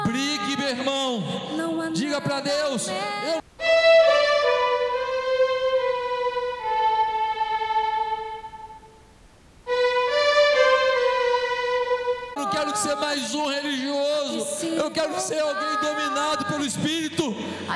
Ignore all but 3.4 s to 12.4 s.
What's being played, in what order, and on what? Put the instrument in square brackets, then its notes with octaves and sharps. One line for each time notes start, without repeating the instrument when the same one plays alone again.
[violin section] E5
D5
B4
C5
B4
A4
A4
B4
D5
C5
B4
B4